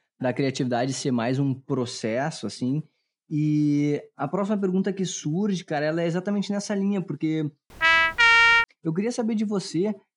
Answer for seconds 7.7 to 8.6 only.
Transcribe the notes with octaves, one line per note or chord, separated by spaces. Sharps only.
E4
A#4